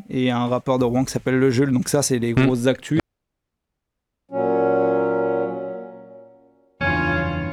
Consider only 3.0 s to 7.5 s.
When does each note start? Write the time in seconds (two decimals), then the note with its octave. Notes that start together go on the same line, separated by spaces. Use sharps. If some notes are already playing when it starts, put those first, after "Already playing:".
4.31 A#2 F#3 C#4
6.81 F#1 E2 G2 C#4 F4